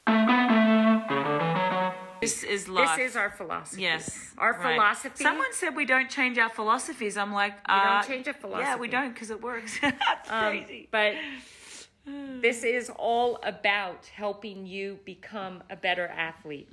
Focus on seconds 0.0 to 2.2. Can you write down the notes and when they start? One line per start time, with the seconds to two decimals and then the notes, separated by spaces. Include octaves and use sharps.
0.08 A3
0.29 B3
0.50 A3
1.10 C#3
1.25 D3
1.40 E3
1.56 F#3
1.71 F#3